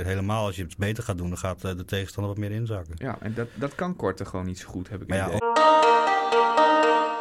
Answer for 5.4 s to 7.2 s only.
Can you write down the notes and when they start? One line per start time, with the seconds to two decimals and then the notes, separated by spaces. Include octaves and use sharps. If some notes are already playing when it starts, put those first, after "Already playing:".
Already playing: A#3
5.56 D#4
5.82 A#3
6.07 G4
6.32 A#3
6.57 D#4
6.83 A#3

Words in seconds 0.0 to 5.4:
Helemaal als je het beter gaat doen, dan gaat eh, de tegenstander wat meer inzakken. Ja, en dat, dat kan Korte gewoon niet zo goed, heb ik Maar ja, idee.